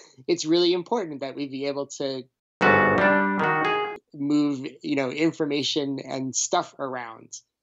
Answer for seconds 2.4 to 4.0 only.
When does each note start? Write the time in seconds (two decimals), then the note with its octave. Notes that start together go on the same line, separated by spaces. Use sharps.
2.61 G1 G#2 F#4 E5 A5
2.98 G3 D4
3.39 D#3 F#4
3.65 G#4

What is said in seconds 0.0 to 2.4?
it's really important that we be able to